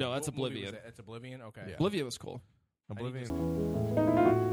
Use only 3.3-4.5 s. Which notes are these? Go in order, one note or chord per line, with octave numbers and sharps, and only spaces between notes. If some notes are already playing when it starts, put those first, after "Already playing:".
Already playing: E2 C#4
E3
G#3
A2
B3
D#4
A2 E4
F4
A2 F#4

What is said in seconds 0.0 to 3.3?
No, that's What movie was Oblivion. that? It's Oblivion. Okay. Yeah. Oblivion was cool. I need Oblivion. to